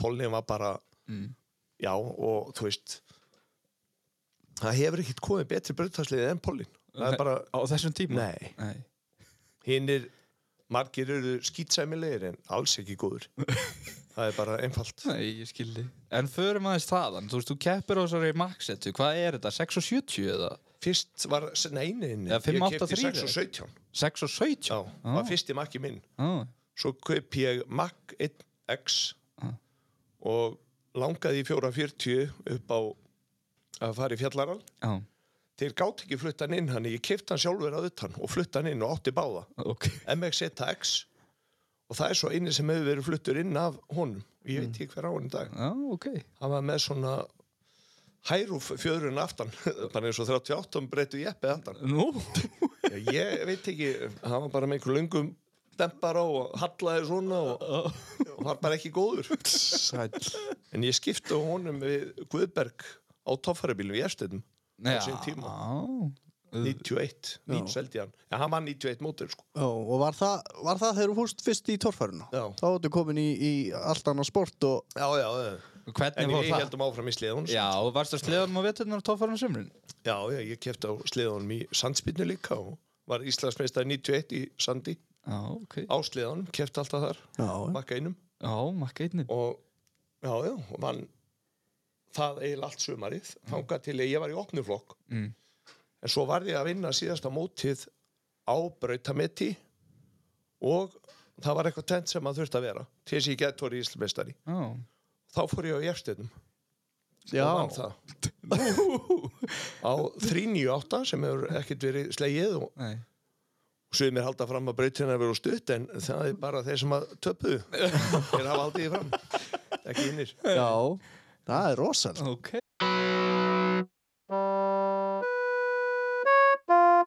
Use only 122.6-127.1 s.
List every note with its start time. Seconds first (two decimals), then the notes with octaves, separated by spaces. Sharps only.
122.81 F#3 B4
124.30 G3
125.22 B4
126.26 C#5
126.69 F4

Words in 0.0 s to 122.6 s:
Pollin var bara já og þú veist það hefur ekkert komið betri bröðtarsliðið en Pollin það er bara, á þessum tíma? Nei. Nei. hinnir margir eru skýtsæmilegir en alls ekki góður það er bara einfalt. Nei, ég skildi En förum aðeins þaðan, þú veist, þú keppir á þessari Maxetu, hvað er þetta, 6 og 70 eða? fyrst var, nei, nei, nei. Eða 5, ég 8, kefti 3 6 og 17 6 og 17? já, var fyrsti makki minn. Já, svo kaup ég Mac 1X og langaði í 440 upp á að fara í fjallaral já, þeir gátt ekki flutta hann inn hann ég kefti hann sjálfur að utan og flutta hann inn og átti báða. Ok. MX1X og það er svo eini sem hefur verið fluttur inn af honum. Og ég veit ekki hver á hann í dag. Já, ok. Hann var með svona hærúf fjöðrun aftan. Bara eins og 38 breytu jeppið aftan. Nú, Já, ég veit ekki, hann var bara með einhver löngum dempara og hallaði svona og, og var bara ekki góður. Sæll. En ég skipti á honum við Guðberg á toffarabílum í Erstöðum á já, sín tíma, já 91 nýtt seldi hann, já hann var 91 mótur sko. Og var það, var það þegar þú fórst fyrst í torfæruna? Já. Þá áttu komin í, í allt annað sport og já, já, já. Hvernig en ég það? heldum áfram í sleðun Já, og varstu að sleðanum á veturnar og tófarnar sumrin? já, já, ég kefti á sleðunum í sandspinnu líka og var Íslandsmeistar 91 í sandi Já, ok á sleðunum, kefti alltaf þar Já, makka einum Já, makka einnig og já, já, og vann það eiginlega allt sumarið þangað til ég var í opnuflokk Mm. en svo var ég að vinna síðasta mótið á brautametti og það var eitthvað tent sem að þurfti að vera til þess að ég gett voru íslumestari Já, þá fór ég á Jærstöðum Já. á 398 sem hefur ekkert verið slegið og, og sögum mér halda fram að brautina verið stutt en það er bara þeir sem að töpuðu. Þeir hafa haldið því fram. Ekki innir Já, það er rosalega Ok.